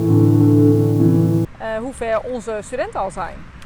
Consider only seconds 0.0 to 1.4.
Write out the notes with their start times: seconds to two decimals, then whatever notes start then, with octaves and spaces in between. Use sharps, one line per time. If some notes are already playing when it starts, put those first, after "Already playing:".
Already playing: A2 E3 A3
0.09 D3
0.40 D3
0.69 D3
1.00 E3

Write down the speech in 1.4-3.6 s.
hoe ver onze studenten al zijn.